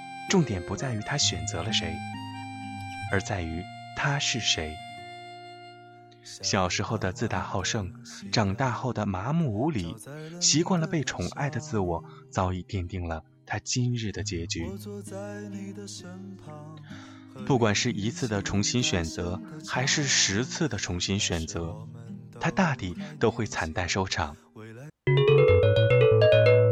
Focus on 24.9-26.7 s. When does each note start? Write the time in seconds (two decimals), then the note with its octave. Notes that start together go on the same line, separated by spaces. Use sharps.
25.07 C#3 F#4
25.17 G#4
25.28 C#3 A4
25.38 B4
25.48 F#2 B4
25.63 G#2 C#5
25.76 A2 C#5
25.90 B2 B4
26.01 A4
26.11 A2
26.22 D#5
26.32 A2 C#5
26.46 B4